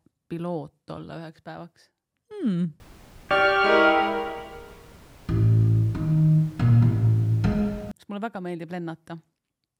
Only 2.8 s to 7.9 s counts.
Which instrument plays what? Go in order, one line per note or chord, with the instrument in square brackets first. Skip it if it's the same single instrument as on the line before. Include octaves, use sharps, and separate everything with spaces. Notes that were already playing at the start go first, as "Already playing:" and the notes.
[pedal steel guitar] G4 [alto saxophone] D5 [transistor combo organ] C#6 F6
[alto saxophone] G#3 [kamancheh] E4 A#4
[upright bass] A1
D#3
A#2
A1
G#3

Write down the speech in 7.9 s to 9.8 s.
sest mulle väga meeldib lennata.